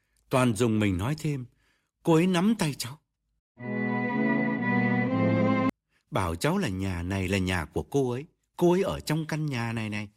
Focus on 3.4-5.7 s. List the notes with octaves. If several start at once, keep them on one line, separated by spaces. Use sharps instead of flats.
B2 G#3 B3 B4
C#3 E3 A3
B2 G3 A#3 B3 B4
A2 F3 G#3 C4 C5